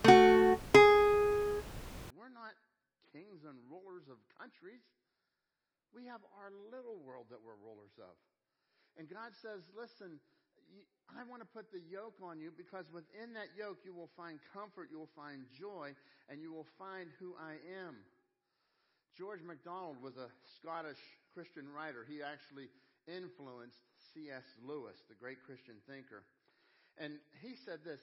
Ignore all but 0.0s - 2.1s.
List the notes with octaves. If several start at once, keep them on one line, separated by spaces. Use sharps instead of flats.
A3 F#4
G#4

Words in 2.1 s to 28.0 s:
We're not kings and rulers of countries. We have our little world that we're rulers of. And God says, listen, I want to put the yoke on you because within that yoke you will find comfort, you will find joy, and you will find who I am. George MacDonald was a Scottish Christian writer. He actually influenced C.S. Lewis, the great Christian thinker. And he said this.